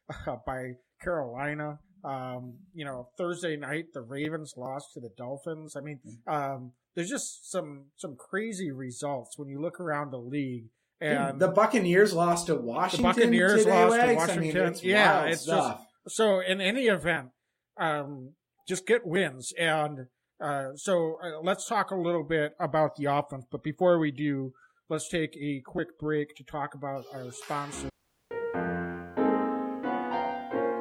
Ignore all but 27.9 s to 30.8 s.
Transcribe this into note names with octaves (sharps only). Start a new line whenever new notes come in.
A#4
F2 F3
G#3 A#3 C4 D#4 A4
B3 C#4 F4 F#5
F5 G5 A#5
A#3 C#4 F4 A#4 C5